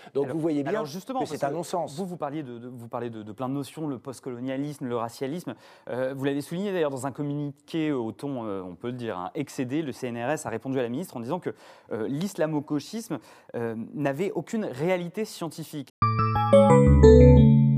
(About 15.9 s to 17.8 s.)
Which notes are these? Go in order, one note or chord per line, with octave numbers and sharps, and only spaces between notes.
A2 D6
A2 E6
A2 G#5
G#3 C#5
C#3 B4
D2
B3 A4
C#3
A3